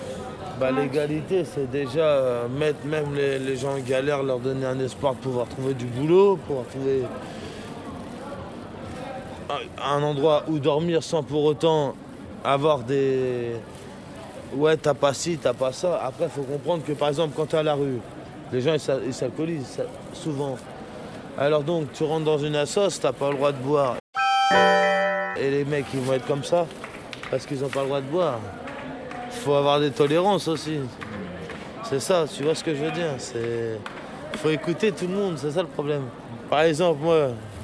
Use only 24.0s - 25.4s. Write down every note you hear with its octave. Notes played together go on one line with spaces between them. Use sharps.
G5 E6 G6 D#7
F#3 A4 B4 D5 A6 A#6
B6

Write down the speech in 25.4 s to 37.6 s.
Et les mecs, ils vont être comme ça parce qu'ils ont pas le droit de boire. Il faut avoir des tolérances aussi. C'est ça, tu vois ce que je veux dire C'est faut écouter tout le monde, c'est ça le problème. Par exemple, moi,